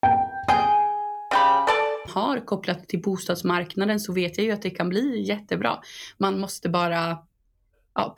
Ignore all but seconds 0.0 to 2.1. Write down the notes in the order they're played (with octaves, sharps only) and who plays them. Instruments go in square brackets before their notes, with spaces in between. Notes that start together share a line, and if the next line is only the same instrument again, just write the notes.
[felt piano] G5
[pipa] G#4 G5 [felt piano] G#5
[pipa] C#3 G4 B5
A4 D5 A5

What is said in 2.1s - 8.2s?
har kopplat till bostadsmarknaden så vet jag ju att det kan bli jättebra. Man måste bara ja,